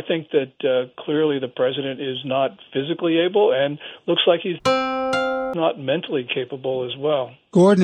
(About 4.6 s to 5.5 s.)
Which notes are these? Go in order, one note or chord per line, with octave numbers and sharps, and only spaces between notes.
C4
F5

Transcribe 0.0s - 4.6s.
think that uh, clearly the president is not physically able and looks like he's